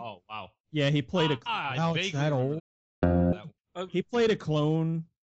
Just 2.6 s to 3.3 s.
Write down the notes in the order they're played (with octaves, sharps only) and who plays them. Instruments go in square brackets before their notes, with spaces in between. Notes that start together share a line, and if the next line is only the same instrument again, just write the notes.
[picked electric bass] F2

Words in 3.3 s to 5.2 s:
That. Uh, he played a clone.